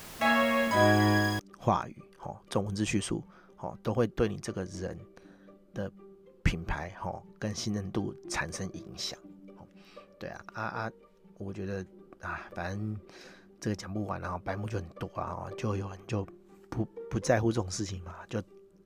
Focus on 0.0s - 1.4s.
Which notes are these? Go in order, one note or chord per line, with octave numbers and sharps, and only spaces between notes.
A#3 C#5 E5 G#5
G#2 F#4 D#5 B5 G#6